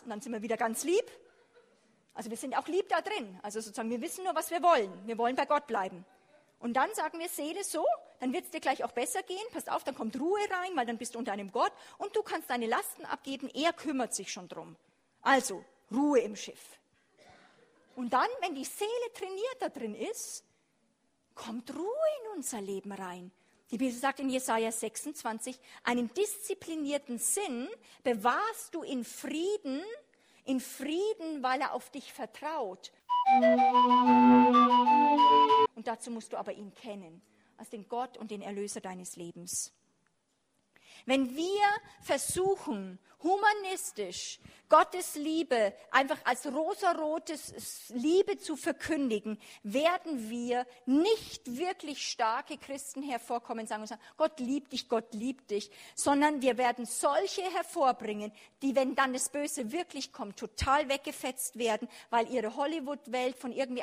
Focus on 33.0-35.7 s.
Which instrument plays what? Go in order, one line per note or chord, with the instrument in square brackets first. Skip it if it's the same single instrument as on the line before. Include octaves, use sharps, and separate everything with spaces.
[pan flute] B5
[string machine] B3 [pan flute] G5
[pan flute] E5
[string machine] B3 [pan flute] G5
[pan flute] B5
B5
A5
D6
B5
[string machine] D4 [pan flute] A5
[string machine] A4 [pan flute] B5
[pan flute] B5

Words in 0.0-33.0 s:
Und dann sind wir wieder ganz lieb. Also wir sind auch lieb da drin. Also sozusagen, wir wissen nur, was wir wollen. Wir wollen bei Gott bleiben. Und dann sagen wir Seele so, dann wird es dir gleich auch besser gehen. Pass auf, dann kommt Ruhe rein, weil dann bist du unter einem Gott und du kannst deine Lasten abgeben. Er kümmert sich schon drum. Also Ruhe im Schiff. Und dann, wenn die Seele trainiert da drin ist, kommt Ruhe in unser Leben rein. Die Bibel sagt in Jesaja 26, einen disziplinierten Sinn bewahrst du in Frieden, in Frieden, weil er auf dich vertraut.